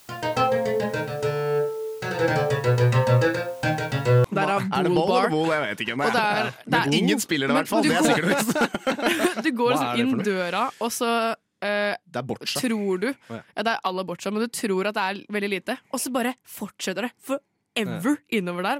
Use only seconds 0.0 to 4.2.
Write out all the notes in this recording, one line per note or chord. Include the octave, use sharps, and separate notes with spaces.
F4
D#4
C4
A#3
A3
G#3
D#3
D3
D3
F#3
F3
E3
D#3
D3
C#3
B2
B2
C3
B2
E3
F3
D#3
D#3
C#3
B2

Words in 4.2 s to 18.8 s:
Der er er det Bowl Bar. eller bowl? Jeg vet ikke. Det er- det Men er- ingen spiller det, i hvert fall. Det er sikkert. Du går liksom inn døra, og så Uh, Det er boccia. tror du ja. Ja, det er à la boccia, men du tror at det er veldig lite, og så bare fortsetter det. Forever innover der.